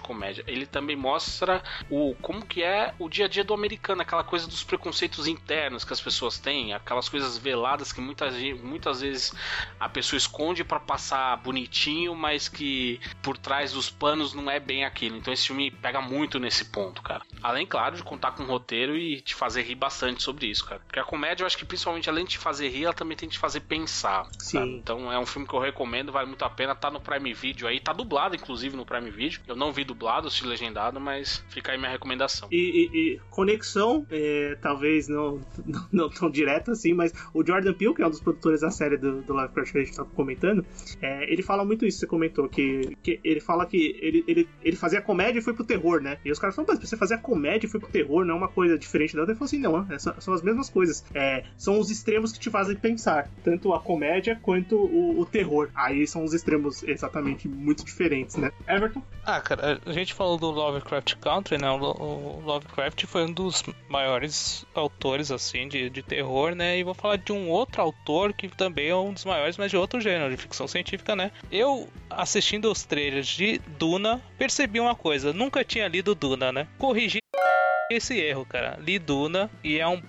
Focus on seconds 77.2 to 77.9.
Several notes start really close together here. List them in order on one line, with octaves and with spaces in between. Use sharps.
C#5 F#5 F6 D#5 F5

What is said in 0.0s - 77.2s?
comédia, ele também mostra o como que é o dia a dia do americano, aquela coisa dos preconceitos internos que as pessoas têm, aquelas coisas veladas que muitas, muitas vezes a pessoa esconde para passar bonitinho, mas que por trás dos panos não é bem aquilo. Então esse filme pega muito nesse ponto, cara. Além, claro, de contar com um roteiro e te fazer rir bastante sobre isso, cara. Porque a comédia, eu acho que principalmente além de te fazer rir, ela também tem que te fazer pensar. Sim. Então é um filme que eu recomendo, vale muito a pena. Tá no Prime Video aí, tá dublado, inclusive, no Prime Video. Eu não vi dublado, assisti legendado, mas fica aí minha recomendação. E, e, e conexão, é, talvez não, não, não, tão direta assim, mas o Jordan Peele, que é um dos produtores da série do, do Lovecraft que a gente tá comentando, é, ele fala muito isso, você comentou, que, que ele fala que ele, ele, ele fazia comédia e foi pro terror, né? E os caras falam, mas você fazia comédia e foi pro terror, não é uma coisa diferente da outra. Ele falou assim, não, é, são as mesmas coisas. É, são os extremos que te fazem pensar, tanto a comédia quanto o, o terror. Aí são os extremos exatamente muito diferentes, né? Everton? Ah, cara, a gente falou do Lovecraft Country, né? O, o Lovecraft foi um dos maiores autores, assim, de, de terror, né? E vou falar de um outro autor que também é um dos maiores, mas de outro gênero, de ficção científica, né? Eu, assistindo os trailers de Duna, percebi uma coisa. Nunca tinha lido Duna, né? Corrigi